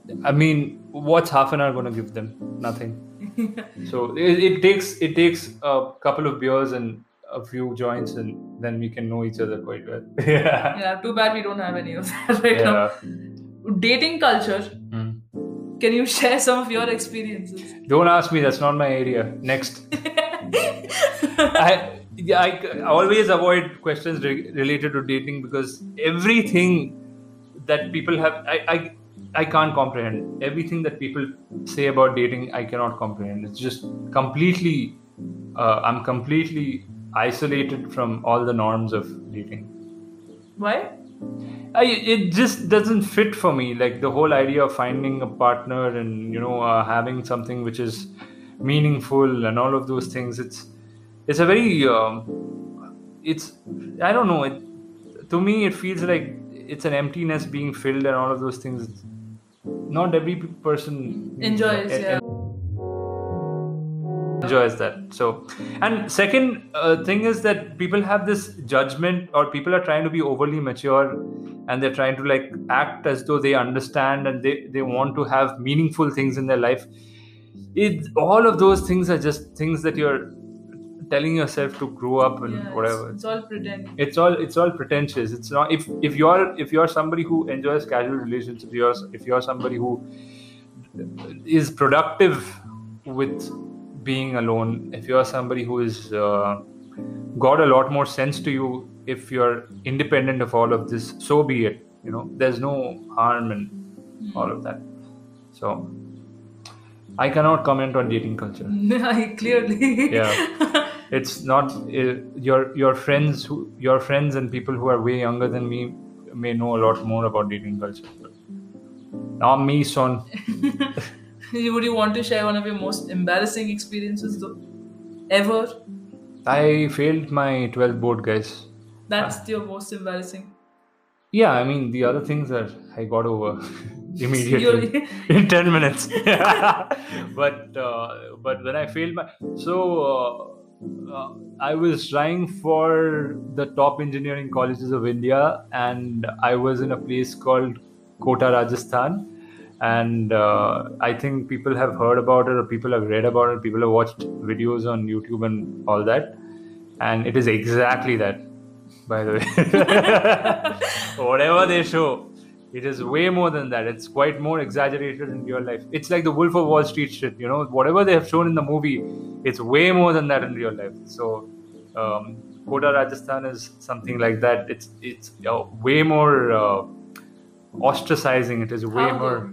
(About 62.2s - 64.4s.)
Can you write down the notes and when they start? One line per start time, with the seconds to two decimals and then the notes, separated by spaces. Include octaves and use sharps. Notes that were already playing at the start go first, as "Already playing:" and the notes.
Already playing: B2 F#3 A#3
62.28 F#2
62.44 F#2
62.59 F2
62.68 G#2
62.75 F#2 B2 G#3 C#4 F#4 A#4
63.31 F3
63.38 D#3
64.00 C#3 F3 G#3 D#4 F#4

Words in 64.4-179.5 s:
enjoys that so and second uh, thing is that people have this judgment or people are trying to be overly mature and they're trying to like act as though they understand and they they want to have meaningful things in their life it all of those things are just things that you're telling yourself to grow up and yeah, whatever. It's, it's, all pretend. It's all it's all pretentious. It's not if if you're if you're somebody who enjoys casual relationships, you're if you're somebody who is productive with being alone, if you're somebody who is uh, got a lot more sense to you, if you're independent of all of this, so be it. You know, there's no harm in all of that. So. I cannot comment on dating culture. I clearly. yeah. it's not uh, your your friends who your friends and people who are way younger than me may know a lot more about dating culture. Not me, son. Would you want to share one of your most embarrassing experiences, though? Ever? I failed my 12th board, guys. That's uh, your most embarrassing. Yeah, I mean the other things are I got over immediately in 10 minutes. but uh, but when I failed my so. Uh, uh, I was trying for the top engineering colleges of India, and I was in a place called Kota, Rajasthan. and uh, I think people have heard about it, or people have read about it, people have watched videos on YouTube and all that, and it is exactly that. By the way, whatever they show, it is way more than that. It's quite more exaggerated in real life. It's like the Wolf of Wall Street shit, you know. Whatever they have shown in the movie, it's way more than that in real life. So, um, Kota Rajasthan is something like that. It's it's uh, way more. Uh, ostracizing it is way How more though?